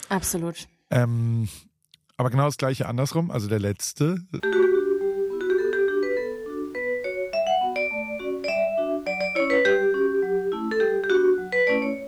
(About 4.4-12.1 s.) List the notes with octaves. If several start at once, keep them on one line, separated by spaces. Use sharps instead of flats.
A3 G4
F#4
G4
D4 F#4
G3
B3 E4
F#4
G4
B3 A4
G4
D4 F#4 G4
B4
B3 A4
D4 F#4
B3 B4
F#4 C#5
G3 E5
F#5
B3 F#4
D5
A3
C#4 F#4
D5
G3 E5
D4 F#4
F#3 D5
D5
C#4 E4 C#5
B4
G3 G4
C#4 F#4
F#3
A3 C#4 E4
A4
G3 G4
G4
B3 D4 F#4
F#3
B4
A3 C#4 E4 D5
C#5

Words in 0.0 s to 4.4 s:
Absolut. Ähm, aber genau das gleiche andersrum, also der letzte,